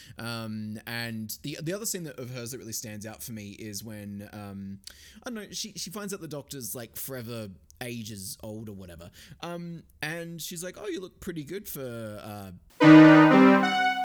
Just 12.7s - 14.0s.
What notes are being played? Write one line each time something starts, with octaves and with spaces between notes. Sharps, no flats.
D#3 D4 D#4 B4
G3 C4
F#5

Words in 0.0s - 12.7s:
Um, and the the other scene that, of hers that really stands out for me is when um, I don't know she she finds out the doctor's like forever ages old or whatever. Um, and she's like, "Oh, you look pretty good for." Uh,